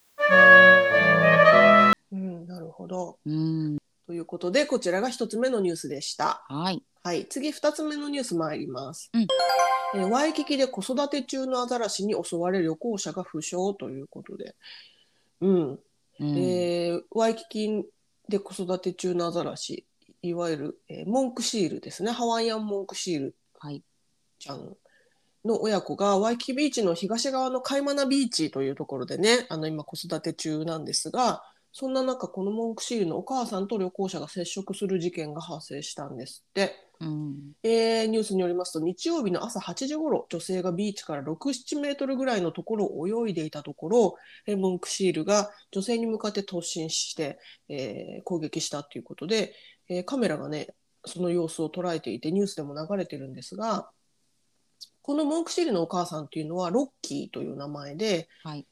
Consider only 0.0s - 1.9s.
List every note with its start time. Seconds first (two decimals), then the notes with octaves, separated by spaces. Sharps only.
0.20 D5
0.29 A#2 F#3 C#5
0.90 A2 E3 G3 D5
1.17 D5
1.21 D#5
1.30 C#5
1.37 D5
1.44 D#5
1.51 B2 G#3 E5